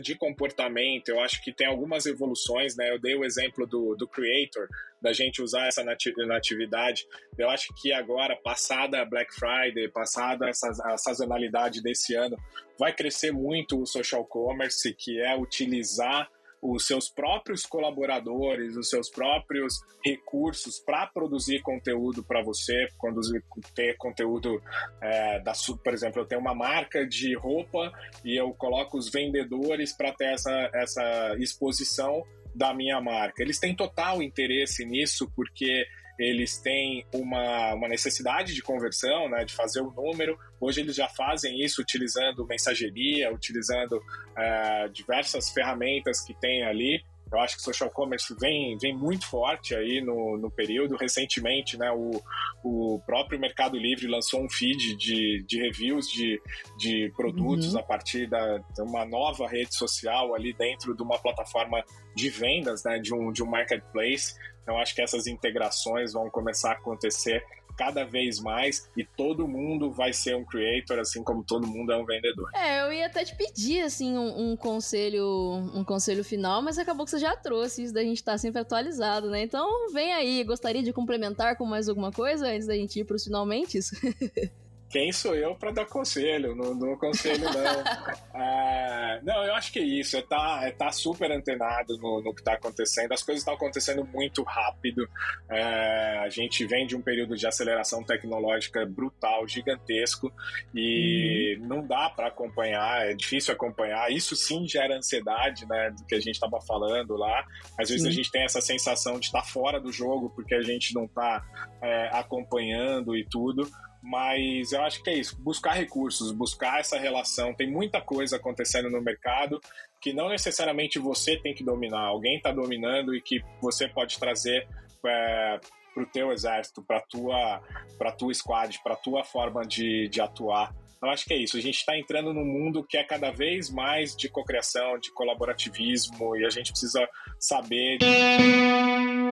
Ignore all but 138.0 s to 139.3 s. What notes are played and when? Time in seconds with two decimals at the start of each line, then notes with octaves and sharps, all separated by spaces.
138.01 B3
138.39 B3